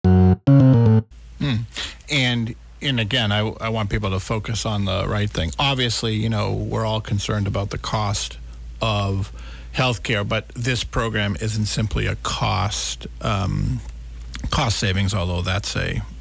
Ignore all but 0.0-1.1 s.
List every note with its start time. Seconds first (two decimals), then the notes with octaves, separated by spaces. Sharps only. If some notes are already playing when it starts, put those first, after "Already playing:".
0.05 F#2
0.47 C#3
0.60 C3
0.74 A#2
0.86 A2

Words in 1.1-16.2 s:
Mm. And and again, I, I want people to focus on the right thing. Obviously, you know, we're all concerned about the cost of healthcare, but this program isn't simply a cost um, cost savings, although that's a,